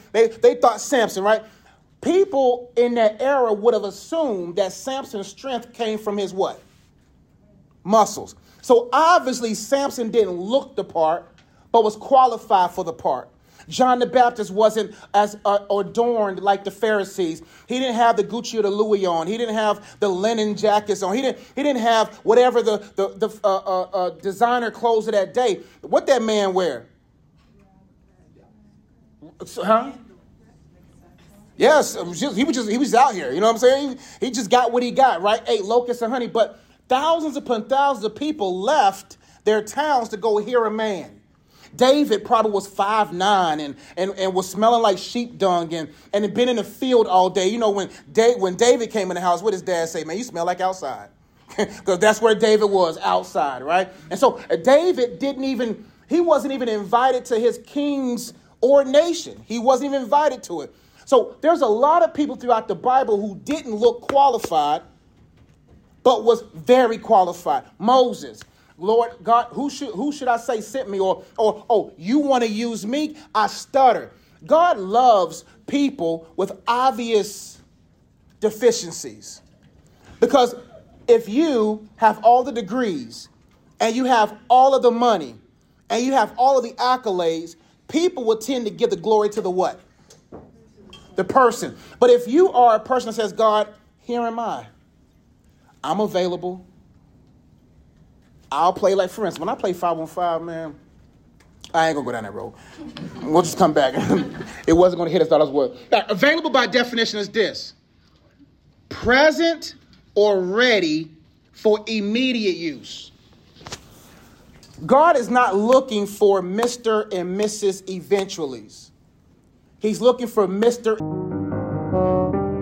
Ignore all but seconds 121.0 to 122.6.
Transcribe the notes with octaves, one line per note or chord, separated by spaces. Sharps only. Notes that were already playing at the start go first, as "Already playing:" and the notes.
Already playing: G#1 D#3
F#3
G2
G#1
D#3
F1 F#3
D3
G3